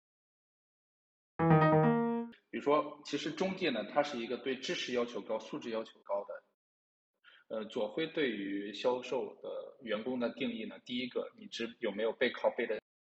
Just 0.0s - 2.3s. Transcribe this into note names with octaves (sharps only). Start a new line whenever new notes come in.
E3
D#3
D#4
D#3
A#3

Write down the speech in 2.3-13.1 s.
比如说，其实中介呢，它是一个对知识要求高、素质要求高的，呃，左晖对于销售的员工的定义呢，第一个，你知有没有背靠背的